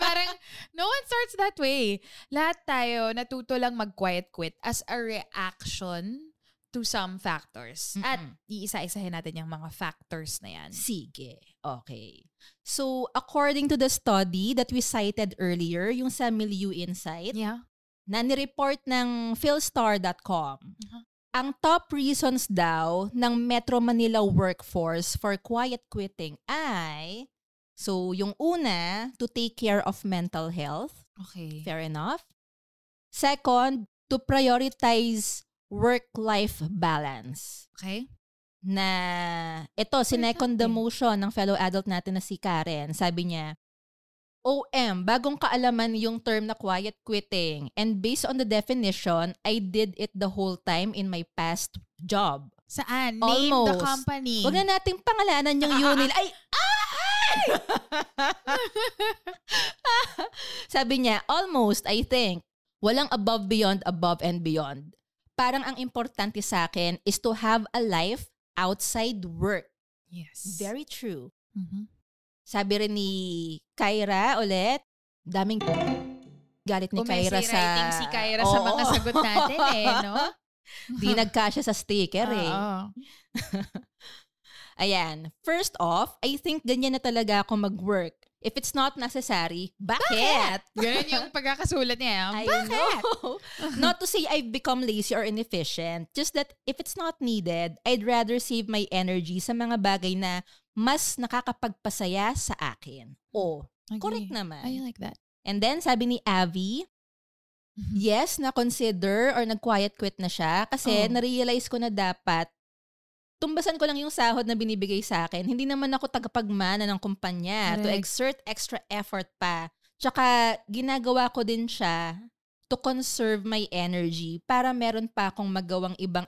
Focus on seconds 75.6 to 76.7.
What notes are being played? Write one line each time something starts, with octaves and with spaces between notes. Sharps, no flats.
G4
E3
E4
F4
C4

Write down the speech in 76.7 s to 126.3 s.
galit ni Kyra sa... writing si Kyra sa Oo. mga sagot natin eh, no? Di nagkasya sa sticker eh. Oo. Ayan. First off, I think ganyan na talaga ako mag-work. If it's not necessary, bakit? Ganun yung pagkakasulat niya. I Bakit? know. not to say I've become lazy or inefficient. Just that if it's not needed, I'd rather save my energy sa mga bagay na mas nakakapagpasaya sa akin. Oh, correct naman. I like that. And then, sabi ni Avi, yes, na-consider or nag-quiet quit na siya kasi Oh. na-realize ko na dapat tumbasan ko lang yung sahod na binibigay sa akin. Hindi naman ako tagapagmana ng kumpanya to Correct. exert extra effort pa. Tsaka, ginagawa ko din siya to conserve my energy para meron pa akong magawang ibang